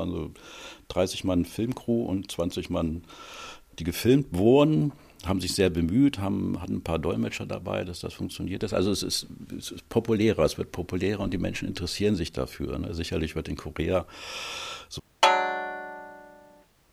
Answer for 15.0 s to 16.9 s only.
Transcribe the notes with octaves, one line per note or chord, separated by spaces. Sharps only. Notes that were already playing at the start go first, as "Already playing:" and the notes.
F#3 G#3 D4